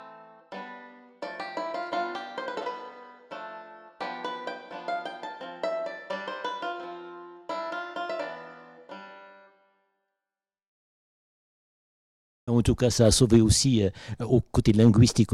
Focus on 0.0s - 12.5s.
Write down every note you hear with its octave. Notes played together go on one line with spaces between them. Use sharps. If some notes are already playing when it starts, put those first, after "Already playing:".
Already playing: E3 A3 C4
G3 B3 D4
F3 A3 D5
G4
E4
F4
G3 B3 D4 F4
G4
C5
B4
A4
G3 B3 D4
B4
F3 A3 D4
F3 B3 D4 G4
B4
G5
F3 B3 D4
F5
G5
A5
F3 C4
E5
D5
G3 D4 D5
C5
B4
F4
F3 C4
G3 D4 E4
F4
F4
E5
E3 B3 D4 D5
G3 D4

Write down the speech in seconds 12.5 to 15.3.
en tout cas, ça a sauvé aussi, euh, au côté linguistique